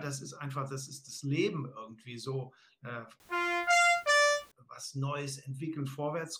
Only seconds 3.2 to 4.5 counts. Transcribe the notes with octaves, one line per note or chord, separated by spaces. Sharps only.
F4
F5
D5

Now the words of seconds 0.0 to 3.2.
das ist einfach, das ist das Leben irgendwie so, äh,